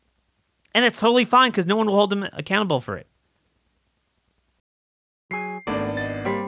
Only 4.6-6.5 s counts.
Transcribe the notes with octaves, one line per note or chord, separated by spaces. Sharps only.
F#3 G#4 C7
G#1 A3 B3 D4 D5
D#5 A6
G3 A#3 C4 B6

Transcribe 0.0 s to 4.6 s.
And it's totally fine because no one will hold them accountable for it.